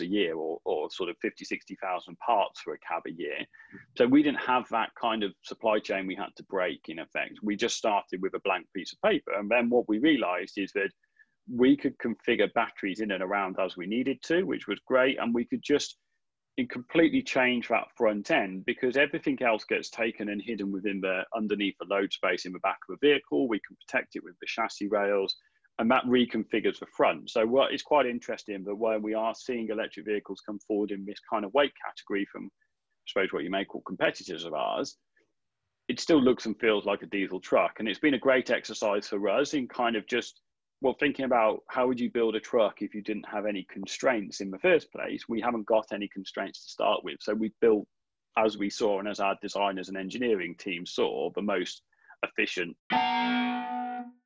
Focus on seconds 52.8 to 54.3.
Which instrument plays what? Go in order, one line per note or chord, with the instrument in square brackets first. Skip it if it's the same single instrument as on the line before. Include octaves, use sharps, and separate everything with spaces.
[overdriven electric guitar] B3 A#5 [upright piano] F#5 A5